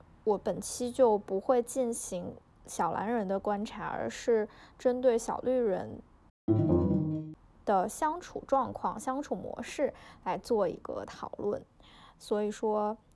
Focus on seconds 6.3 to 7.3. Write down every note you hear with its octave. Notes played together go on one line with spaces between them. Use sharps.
A2
D#3
F2
G2
D#3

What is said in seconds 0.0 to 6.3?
我本期就不会进行小蓝人的观察，而是针对小绿人